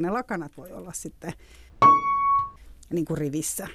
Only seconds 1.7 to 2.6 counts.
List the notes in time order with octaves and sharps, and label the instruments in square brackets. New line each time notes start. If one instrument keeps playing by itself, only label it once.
[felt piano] C#6